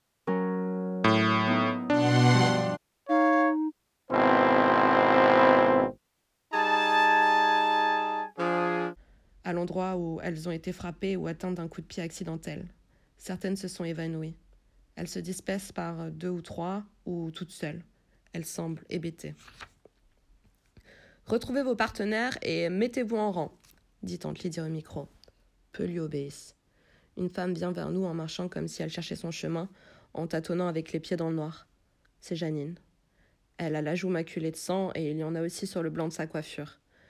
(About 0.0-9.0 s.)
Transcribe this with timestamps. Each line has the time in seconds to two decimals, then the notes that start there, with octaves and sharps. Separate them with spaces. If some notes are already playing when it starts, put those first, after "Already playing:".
0.27 F#3 C#4 A#4
1.04 A2
1.47 B3 D#4 E4
1.90 B2 D4 F#5 C6
2.33 G2 F3
3.09 D#4 C#5 F5
4.11 G#1 B2 B3 C4 E4 C5
6.53 G3 D#4 G#4 G#5 A5
8.38 F3 D4 G#4